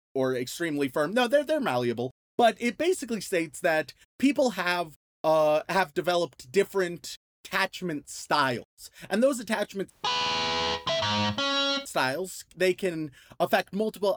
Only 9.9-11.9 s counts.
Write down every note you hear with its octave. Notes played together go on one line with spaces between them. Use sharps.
G#4 B4
D3 E5
G#2
C#4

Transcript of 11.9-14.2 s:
styles, they can affect multiple